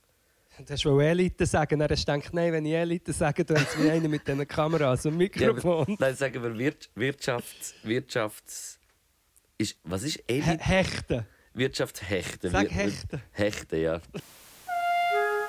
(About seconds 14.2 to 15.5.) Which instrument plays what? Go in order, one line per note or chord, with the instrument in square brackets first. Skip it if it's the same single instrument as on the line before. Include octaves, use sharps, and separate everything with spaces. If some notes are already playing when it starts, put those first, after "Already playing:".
[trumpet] F5
[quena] G#4